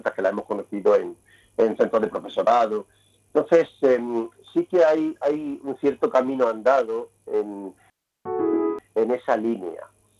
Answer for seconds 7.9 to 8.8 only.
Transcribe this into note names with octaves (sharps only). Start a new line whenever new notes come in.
F#4 A4
E4 G#4
E4 G#4